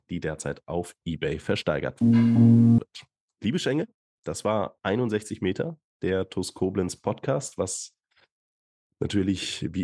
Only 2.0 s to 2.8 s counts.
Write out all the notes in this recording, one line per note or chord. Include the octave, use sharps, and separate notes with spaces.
A#2
A#2